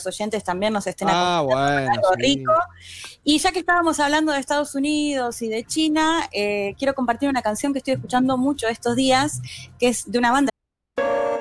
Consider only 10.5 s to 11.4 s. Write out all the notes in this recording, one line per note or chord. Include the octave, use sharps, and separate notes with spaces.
A#3 D4 C#5